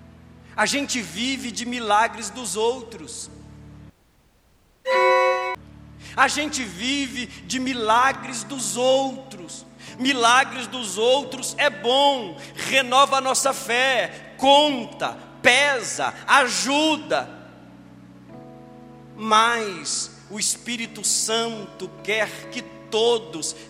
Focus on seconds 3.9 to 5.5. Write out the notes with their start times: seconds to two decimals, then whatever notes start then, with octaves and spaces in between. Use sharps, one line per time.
4.86 F#4 C5 B5